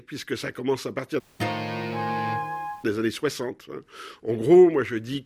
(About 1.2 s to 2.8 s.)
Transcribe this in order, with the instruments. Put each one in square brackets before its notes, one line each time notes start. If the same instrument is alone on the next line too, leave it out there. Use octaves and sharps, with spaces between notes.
[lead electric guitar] A2 [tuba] D#3 [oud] D#4 F4 C5
[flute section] G#5 C6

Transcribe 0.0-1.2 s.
Puisque ça commence à partir